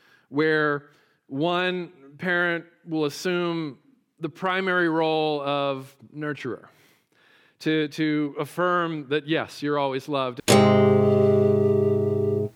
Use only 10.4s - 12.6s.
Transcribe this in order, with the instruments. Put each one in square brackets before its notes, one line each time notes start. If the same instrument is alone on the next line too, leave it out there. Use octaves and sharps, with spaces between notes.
[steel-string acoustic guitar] G#2 C3 G#3 [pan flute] G4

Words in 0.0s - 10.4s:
where one parent will assume the primary role of nurturer to, to affirm that, yes, you're always loved.